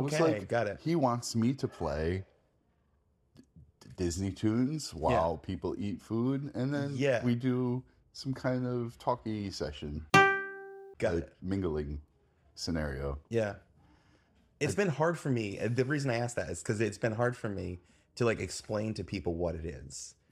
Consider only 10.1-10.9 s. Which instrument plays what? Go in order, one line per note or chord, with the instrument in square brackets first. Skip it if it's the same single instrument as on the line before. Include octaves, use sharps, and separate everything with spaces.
[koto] G4